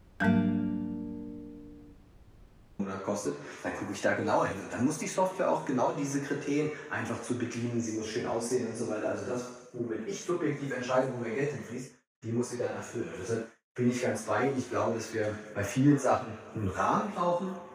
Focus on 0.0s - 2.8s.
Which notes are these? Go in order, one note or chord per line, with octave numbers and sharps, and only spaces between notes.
G#2 F#3 G3 A#3 D4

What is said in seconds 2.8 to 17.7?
Monat kostet, dann gucke ich da genauer hin. Und dann muss die Software auch genau diese Kriterien einfach zu bedienen, sie muss schön aussehen und so weiter. Also das, womit ich subjektiv entscheide, wo mein Geld hinfließt, die muss sie dann erfüllen. Deshalb bin ich ganz bei Ihnen. Ich glaube, dass wir bei vielen Sachen einen Rahmen brauchen.